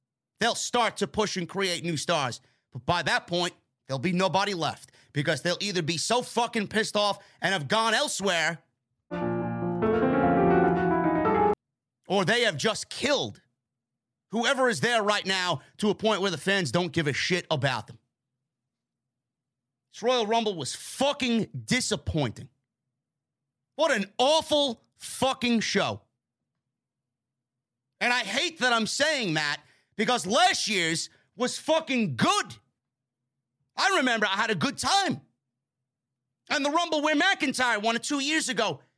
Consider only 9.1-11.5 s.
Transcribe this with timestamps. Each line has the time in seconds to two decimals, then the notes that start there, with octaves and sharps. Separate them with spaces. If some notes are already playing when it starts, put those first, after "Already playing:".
Already playing: F3 D4
9.21 A#2
9.42 A#2
9.62 F3
9.82 F2 A3
9.93 A#3
10.02 D3 C4
10.13 C#4
10.22 F2 F4
10.37 G4
10.44 F3
10.50 F#4
10.63 E3 F4
10.77 F#4
10.84 E3
10.91 E4
11.04 E3 D#4
11.15 D#4
11.25 G2 A4
11.35 G#4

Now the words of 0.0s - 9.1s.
they'll start to push and create new stars. But by that point, there'll be nobody left because they'll either be so fucking pissed off and have gone elsewhere